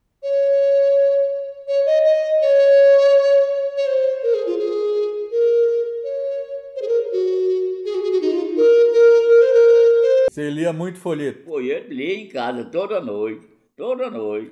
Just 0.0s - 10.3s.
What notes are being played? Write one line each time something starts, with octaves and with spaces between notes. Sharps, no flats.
C#5
C#5
D#5
D#5
C#5
C#5
C5
A#4
G#4
F4
G#4
A#4
C#5
C5
G#4
A#4
F#4
G#4
F#4
G#4
F#4
D#4
F4
A#4
A#4
A#4
C5
A#4
C5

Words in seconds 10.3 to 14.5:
Você lia muito folheto? Folheto lia em casa toda noite, toda noite.